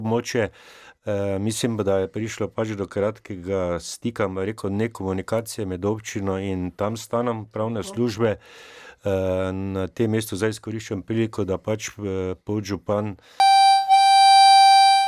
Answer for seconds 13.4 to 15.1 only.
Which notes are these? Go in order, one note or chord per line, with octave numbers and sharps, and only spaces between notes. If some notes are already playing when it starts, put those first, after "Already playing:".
Already playing: G5
G5